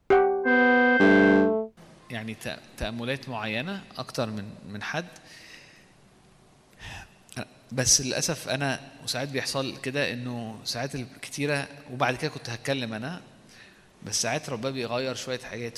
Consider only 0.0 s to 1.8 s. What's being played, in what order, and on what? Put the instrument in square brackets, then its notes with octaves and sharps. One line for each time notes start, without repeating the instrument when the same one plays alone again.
[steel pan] G4 F#5
[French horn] B3 [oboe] C5
[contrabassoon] G2 [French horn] A3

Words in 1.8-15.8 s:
يعني تأملات معينة أكتر من من حد. بس للأسف أنا وساعات بيحصل كده إنه ساعات كتيرة وبعد كده كنت هتكلم أنا بس ساعات ربنا بيغير شوية حاجات.